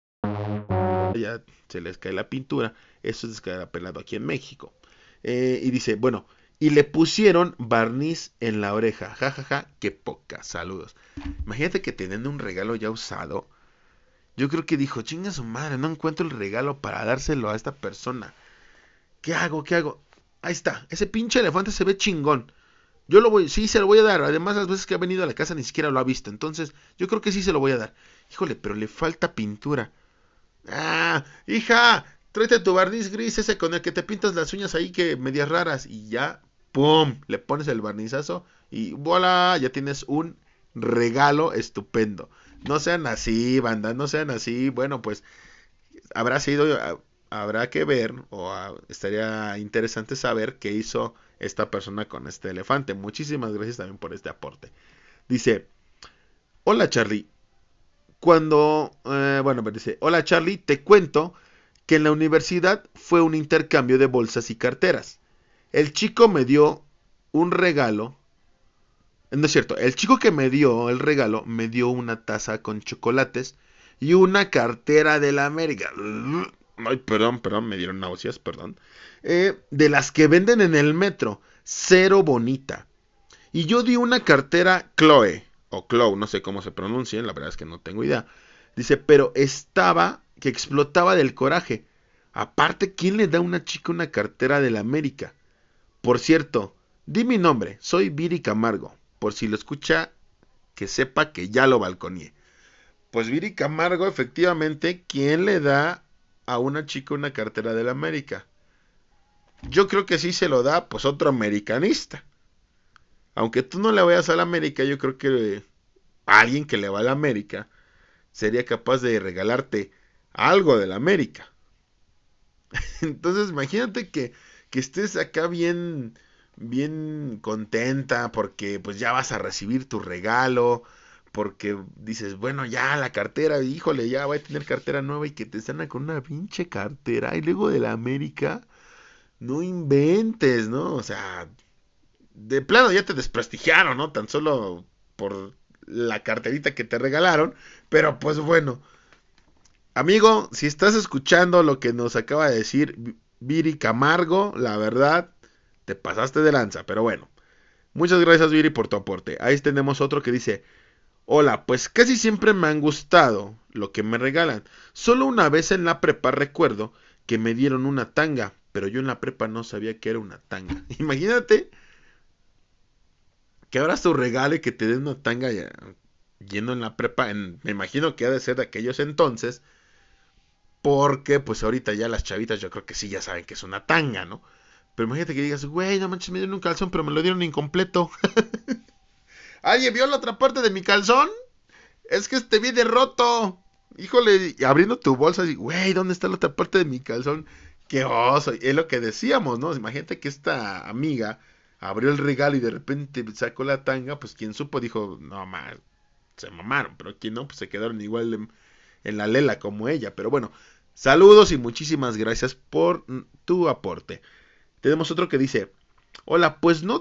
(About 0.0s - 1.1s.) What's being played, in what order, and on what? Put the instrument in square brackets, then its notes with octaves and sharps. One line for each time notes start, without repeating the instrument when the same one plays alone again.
[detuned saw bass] G#2
[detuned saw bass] G2 [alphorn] F#3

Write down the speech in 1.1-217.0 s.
ya se les cae la pintura. Eso es descarapelado aquí en México. Eh, y dice, bueno, y le pusieron barniz en la oreja. Ja, ja, ja, qué poca. Saludos. Imagínate que teniendo un regalo ya usado, yo creo que dijo, chinga su madre, no encuentro el regalo para dárselo a esta persona. ¿Qué hago? ¿Qué hago? Ahí está, ese pinche elefante se ve chingón. Yo lo voy, sí, se lo voy a dar. Además, las veces que ha venido a la casa ni siquiera lo ha visto. Entonces, yo creo que sí se lo voy a dar. Híjole, pero le falta pintura. Ah, hija, tráete tu barniz gris ese con el que te pintas las uñas ahí que medias raras. Y ya ¡pum! Le pones el barnizazo y voilà, ya tienes un regalo estupendo. No sean así, banda, no sean así. Bueno, pues habrá sido, habrá que ver o estaría interesante saber qué hizo esta persona con este elefante. Muchísimas gracias también por este aporte. Dice, hola Charlie. Cuando, eh, bueno, me dice, hola Charlie, te cuento que en la universidad fue un intercambio de bolsas y carteras. El chico me dio un regalo. No es cierto, el chico que me dio el regalo me dio una taza con chocolates y una cartera de la América. Ay, perdón, perdón, me dieron náuseas, perdón. Eh, de las que venden en el metro. Cero bonita. Y yo di una cartera Chloe, o Chloe, no sé cómo se pronuncia, la verdad es que no tengo idea. Dice, pero estaba que explotaba del coraje. Aparte, ¿quién le da a una chica una cartera de la América? Por cierto, di mi nombre, soy Viri Camargo. Por si lo escucha, que sepa que ya lo balconié. Pues Viri Camargo, efectivamente, ¿quién le da a una chica una cartera de la América? Yo creo que sí se lo da, pues otro americanista. Aunque tú no le vayas a la América, yo creo que alguien que le va a la América sería capaz de regalarte algo de la América. Entonces, imagínate que que estés acá bien, bien contenta porque pues ya vas a recibir tu regalo, porque dices, bueno, ya la cartera, híjole, ya voy a tener cartera nueva y que te están con una pinche cartera y luego de la América, no inventes, ¿no? O sea, de plano ya te desprestigiaron, ¿no? Tan solo por la carterita que te regalaron, pero pues bueno. Amigo, si estás escuchando lo que nos acaba de decir Viri Camargo, la verdad, te pasaste de lanza, pero bueno. Muchas gracias Viri por tu aporte. Ahí tenemos otro que dice, hola, pues casi siempre me han gustado lo que me regalan. Solo una vez en la prepa recuerdo que me dieron una tanga, pero yo en la prepa no sabía que era una tanga. Imagínate que ahora tu regalo y que te den una tanga yendo en la prepa, me imagino que ha de ser de aquellos entonces porque pues ahorita ya las chavitas yo creo que sí ya saben que es una tanga, ¿no? Pero imagínate que digas, güey, no manches, me dieron un calzón, pero me lo dieron incompleto. ¿Alguien vio la otra parte de mi calzón? Es que este viene roto. Híjole, abriendo tu bolsa, y, güey, ¿dónde está la otra parte de mi calzón? Qué oso. Es lo que decíamos, ¿no? Imagínate que esta amiga abrió el regalo y de repente sacó la tanga, pues quien supo dijo, no, más, se mamaron, pero quien no, pues se quedaron igual en, en la lela como ella. Pero bueno, Saludos y muchísimas gracias por tu aporte. Tenemos otro que dice, hola, pues no